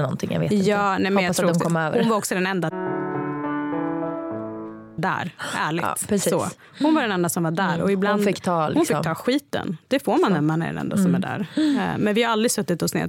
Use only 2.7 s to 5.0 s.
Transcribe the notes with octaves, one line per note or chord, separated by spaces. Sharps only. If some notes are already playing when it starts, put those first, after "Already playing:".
Already playing: F#3 E4
D3
D3
D4
E3
E4
A2